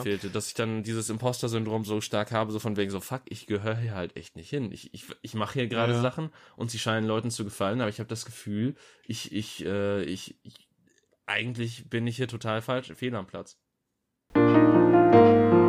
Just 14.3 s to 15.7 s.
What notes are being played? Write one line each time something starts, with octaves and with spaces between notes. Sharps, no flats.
A#2 D4
D#4
F3 D#4
F4
G#2 A#3
F3